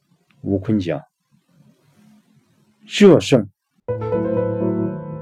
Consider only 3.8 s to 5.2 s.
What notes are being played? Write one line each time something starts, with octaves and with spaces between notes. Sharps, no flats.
A2 B4
A4
F#3 A3 E4 B4
C5
A2 B4
F#3 A3 E4
D#3